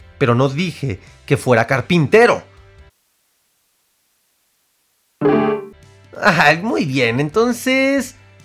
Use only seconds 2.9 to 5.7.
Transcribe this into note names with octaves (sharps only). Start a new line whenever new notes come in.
D3 A3 G4 G#4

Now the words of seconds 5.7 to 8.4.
Ah, muy bien, entonces...